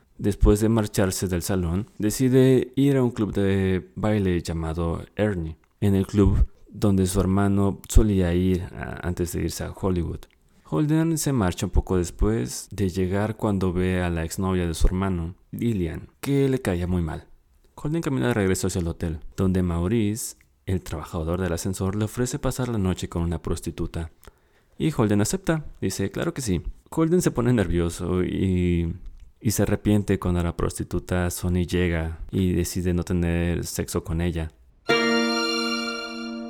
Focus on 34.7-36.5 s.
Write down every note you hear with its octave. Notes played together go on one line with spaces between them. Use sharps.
A#3 E4 A#4 D5 F5 D6 F6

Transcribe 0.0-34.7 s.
Después de marcharse del salón, decide ir a un club de baile llamado Ernie, en el club donde su hermano solía ir antes de irse a Hollywood. Holden se marcha un poco después de llegar cuando ve a la exnovia de su hermano, Lillian, que le caía muy mal. Holden camina de regreso hacia el hotel, donde Maurice, el trabajador del ascensor, le ofrece pasar la noche con una prostituta. Y Holden acepta, dice, claro que sí. Holden se pone nervioso y, y se arrepiente cuando la prostituta Sonny llega y decide no tener sexo con ella.